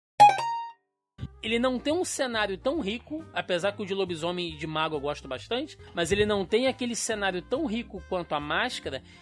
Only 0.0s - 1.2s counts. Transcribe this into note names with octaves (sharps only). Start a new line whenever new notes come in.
G#5
G5
A#5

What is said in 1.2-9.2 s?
Ele não tem um cenário tão rico, apesar que o de lobisomem e de mago eu gosto bastante, mas ele não tem aquele cenário tão rico quanto a máscara.